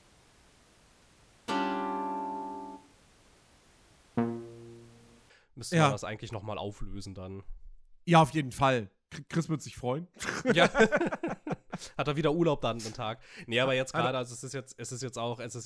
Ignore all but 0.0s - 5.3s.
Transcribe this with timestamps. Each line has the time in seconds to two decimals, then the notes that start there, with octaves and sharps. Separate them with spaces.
1.48 G3 C#4 D4 E4 F4
4.17 A#2